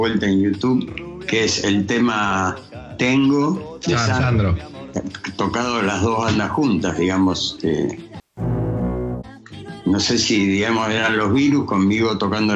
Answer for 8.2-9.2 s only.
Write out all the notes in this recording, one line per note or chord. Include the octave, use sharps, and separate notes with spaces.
A1 B2
B1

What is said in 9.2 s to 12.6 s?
no sé si, digamos, eran los virus conmigo tocando